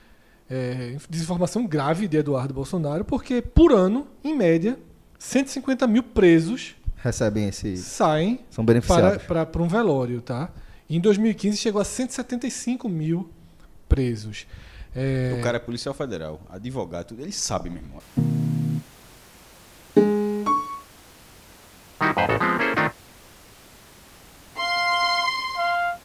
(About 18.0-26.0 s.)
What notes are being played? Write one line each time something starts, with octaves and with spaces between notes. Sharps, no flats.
B2 D#3 A#3 C4
G#3
C#6
D#3 G3 D#4 E4 F#4
F2 G#2 B4 C5
A1 C#3 F#4 A4
F3 G#3 B3 C4
A#3 C#4 E4 G#4 A4 C5
D#3 A3 C4 D4 D#4 F4
F5 C6
F5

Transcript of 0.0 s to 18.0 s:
é, desinformação grave de Eduardo Bolsonaro, porque por ano, em média, 150 mil presos Recebem esse. saem São para, beneficiados. para, para um velório, tá? E em 2015 chegou a 175 mil presos. É, O cara é policial federal, advogado, tudo, ele sabe mesmo.